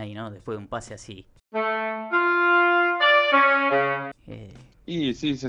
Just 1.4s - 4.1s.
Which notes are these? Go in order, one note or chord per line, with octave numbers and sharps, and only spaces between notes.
A3
F4
D5
C#4
C#3